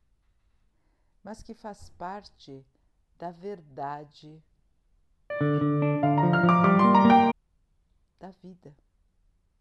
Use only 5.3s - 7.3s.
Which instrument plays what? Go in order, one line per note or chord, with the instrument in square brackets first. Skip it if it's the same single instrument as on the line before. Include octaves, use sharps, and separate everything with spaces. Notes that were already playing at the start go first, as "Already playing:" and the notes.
Already playing: [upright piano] D5
[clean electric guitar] D3
D3
D4
[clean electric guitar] D3 [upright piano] F5
[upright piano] A#5
[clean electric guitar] F3
[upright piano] F6
[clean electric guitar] F3
[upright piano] D6
[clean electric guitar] G3 [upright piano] D6
[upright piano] C6
[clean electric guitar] A#3
[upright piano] A#5
[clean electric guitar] A#3
[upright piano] G5